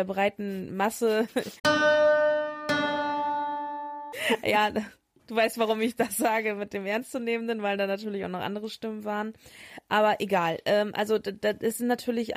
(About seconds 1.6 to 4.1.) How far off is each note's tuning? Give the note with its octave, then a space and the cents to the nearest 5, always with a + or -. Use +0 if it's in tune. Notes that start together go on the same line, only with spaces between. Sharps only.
D4 +45
D4 -10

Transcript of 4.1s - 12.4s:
ja, du weißt, warum ich das sage mit dem ernstzunehmenden, weil da natürlich auch noch andere Stimmen waren. Aber egal. Ähm, also das ist natürlich